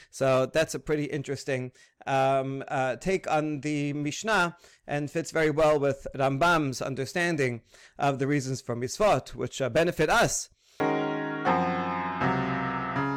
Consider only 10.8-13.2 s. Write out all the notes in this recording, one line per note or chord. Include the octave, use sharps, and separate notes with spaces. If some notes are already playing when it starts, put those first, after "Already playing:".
Already playing: D#3 G#3 C#4 F#4 A#4
F#2 F3 C4 F#4
C#2 C3 F#3
C#3